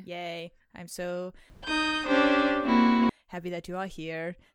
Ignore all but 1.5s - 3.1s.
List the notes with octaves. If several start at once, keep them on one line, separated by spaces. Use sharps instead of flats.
D#4 D#6 G6
C#4 D4 G4 C5
A#3 C4 E4 F#4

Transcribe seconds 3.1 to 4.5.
happy that you are here.